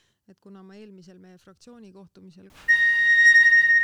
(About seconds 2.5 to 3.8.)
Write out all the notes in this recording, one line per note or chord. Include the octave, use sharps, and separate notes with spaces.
A#6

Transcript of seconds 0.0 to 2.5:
et kuna ma eelmisel meie fraktsiooni kohtumisel